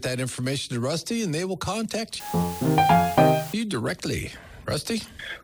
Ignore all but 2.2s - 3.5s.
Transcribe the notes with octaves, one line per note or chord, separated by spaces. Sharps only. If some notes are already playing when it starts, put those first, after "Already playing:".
Already playing: G#5
F2
C3 D#3
G5
F2 F5 G#5
C3 D#3 D#5 G5